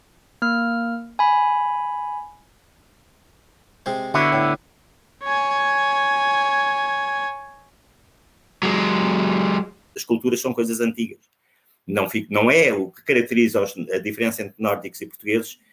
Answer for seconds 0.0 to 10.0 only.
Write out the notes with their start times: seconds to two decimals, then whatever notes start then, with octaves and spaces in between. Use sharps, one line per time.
0.42 A#3 F6
1.19 G#5 B5
3.86 C3 G#3 C5
4.14 D3 B3 E4 F#4 C#5
4.33 A2
5.24 C#5 G#5
8.63 F#3 G#3